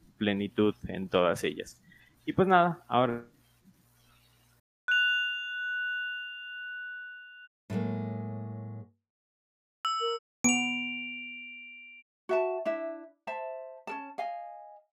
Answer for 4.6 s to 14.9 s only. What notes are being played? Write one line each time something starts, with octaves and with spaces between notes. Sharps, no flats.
F#6 F7
A2 F#3 G#3 A#3
E6
A#4
B3 D7 F7
F#4 E5 A5
D4 E4 E5
C5 E5 A5
C#4 A#4 A5
D#5 F5 G#5